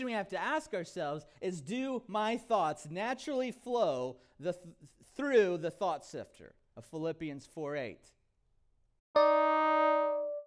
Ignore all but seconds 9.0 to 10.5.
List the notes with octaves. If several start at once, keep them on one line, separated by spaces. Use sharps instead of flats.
D#4 D5